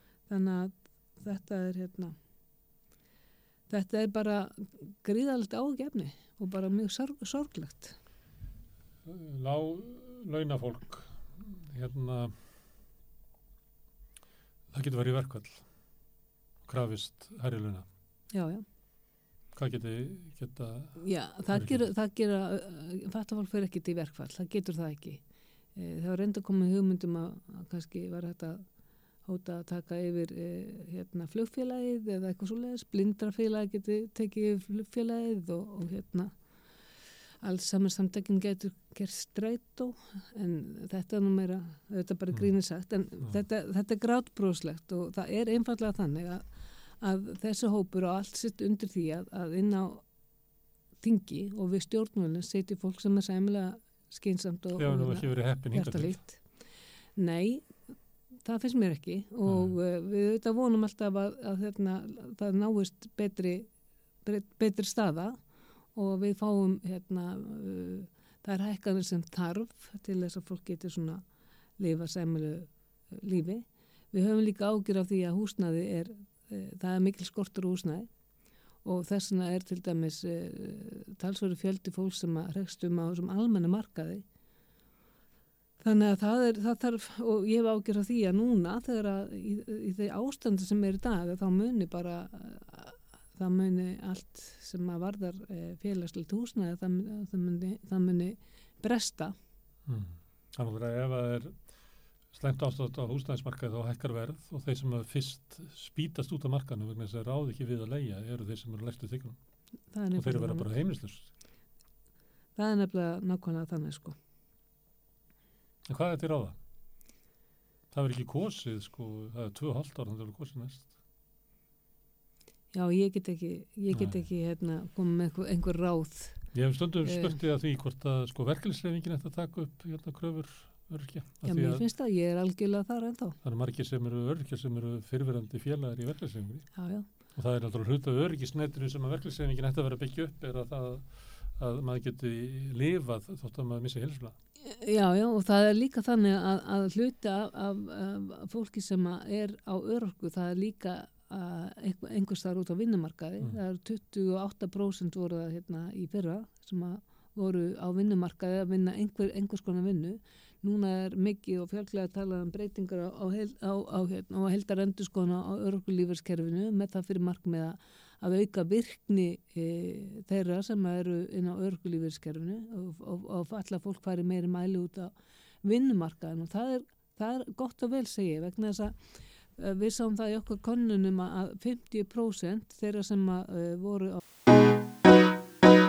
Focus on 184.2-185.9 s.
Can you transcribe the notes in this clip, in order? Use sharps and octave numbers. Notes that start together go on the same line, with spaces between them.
B2 G#3 D#4
F#3 D#4 F#4 B4
F#3 D#4 B4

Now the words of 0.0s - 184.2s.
þannig að þetta er hérna þetta er bara gríðalegt ágefni og bara mjög sorg, sorglegt. Lá, launafólk, hérna, það getur verið verkvall, krafist herri launa. já, já, Hvað geti, geta, já það er það gera fattafólk fyrir ekkit í verkfall, það getur það ekki. Eh, það var reynda komið hugmyndum að, að kannski var þetta hóta að taka yfir eh, hérna flugfélagið eða eitthvað svo leiðis, blindrafélagið geti tekið yfir flugfélagið og, og hérna alls saman samtökin getur gert strætó en þetta er nú meira, þetta er bara grínir sagt en þetta, þetta er grátbróðslegt og það er einfallega þannig að, að þessi hópur og allt sitt undir því að, að inn á þingi og við stjórnvölinn setjum fólk sem er sæmilega skynsamt og, og hjartalíkt. Nei, það finnst mér ekki. Og uh, við auðvitað vonum alltaf að, að hérna, það náist betri, betri, staða. Og við fáum hérna, uh, það er hækkanir sem þarf til þess að fólk getur svona lifa sæmilu lífi. Við höfum líka ágjur af því að húsnaði er, uh, það er mikil skortur húsnaði og þess vegna er til dæmis uh, talsverðu fjöldi fólk sem að rekst um á þessum almenna markaði þannig að það er það þarf, og ég hef ágjör af því að núna þegar að í, í þeir ástandi sem er í dag þá muni bara það muni allt sem að varðar uh, félagslegt húsnaði það, það, muni, það muni bresta Mm. Þannig að ef það er slæmt ástætt á húsnæðismarkaði þá hækkar verð og þeir sem að fyrst spítast út af markaðinu vegna þess að ráð ekki við að leia eru þeir sem eru það er og þeir eru þannig. bara heimilislust. það er nefnilega nákvæmlega þannig sko En hvað er til ráða? Það verður ekki kosið sko, það er tvö hálft ára þannig að það verður kosið næst. já ég get ekki, ég get ekki hérna, komið með einhver, einhver ráð Ég hef stundum Eh. spurtið að því hvort að sko verkefnisreifingin eftir að taka upp hérna kröfur örkja. já mér finnst það, ég er algjörlega þar ennþá Það eru margir sem eru örkja sem eru fyrirverandi félagar í verkefnisreifinginni já já og það er náttúrulega hluta örgisnetinu sem að verkefnisreifingin ætti að vera byggja upp er að, það, að maður geti lifað þótt að maður missi helsula. Já, já, og það er líka þannig að, að hluti af, af, af fólki sem er á örorku, það er líka einhver, einhvers þar út á vinnumarkaði. Mm. Það eru 28% voru það hérna í fyrra sem að voru á vinnumarkaði að vinna einhver, einhvers konar vinnu. Núna er mikið og fjölklega að tala um breytingar á, á, á, á, hérna, á örorkulífarskerfinu með það fyrir markmið að, að auka virkni e, þeirra sem eru inn á örorkulífarskerfinu og, og, og alla fólk fari meiri mæli út á vinnumarkaðin og það er, það er gott og vel segi ég, vegna þess að eh, við sáum það í okkar konunum að 50% þeirra sem að, uh, voru á